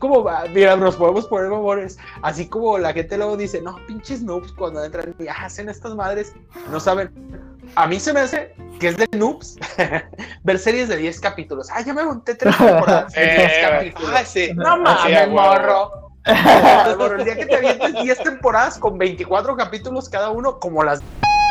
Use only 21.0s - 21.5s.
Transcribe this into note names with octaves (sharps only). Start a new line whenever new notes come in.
G#5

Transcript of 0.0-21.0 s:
como, ah, mira, nos podemos poner favores, así como la gente luego dice, no, pinches noobs cuando entran y hacen estas madres, no saben. A mí se me hace que es de noobs ver series de 10 capítulos. Ah, ya me monté tres temporadas de 10 Eh, capítulos. ah, sí. No Sí, mames, morro. Morro, El día que te avientes 10 temporadas con 24 capítulos cada uno, como las